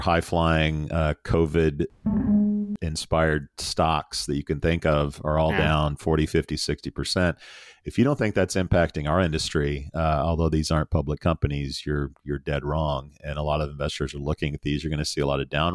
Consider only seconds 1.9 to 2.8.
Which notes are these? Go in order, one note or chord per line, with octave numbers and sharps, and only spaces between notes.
A3
G3
C4
G#3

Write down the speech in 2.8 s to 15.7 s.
inspired stocks that you can think of are all yeah. down 40, 50, 60%. If you don't think that's impacting our industry, uh, although these aren't public companies, you're you're dead wrong. And a lot of investors are looking at these. You're going to see a lot of down